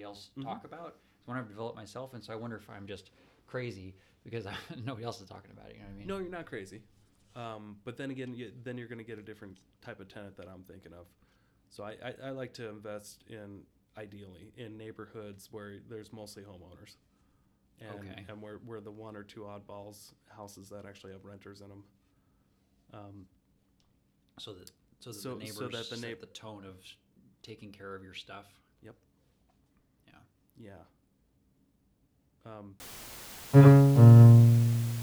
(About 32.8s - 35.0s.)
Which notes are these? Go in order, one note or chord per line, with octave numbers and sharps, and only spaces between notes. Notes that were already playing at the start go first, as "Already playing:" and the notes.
C#3
A#2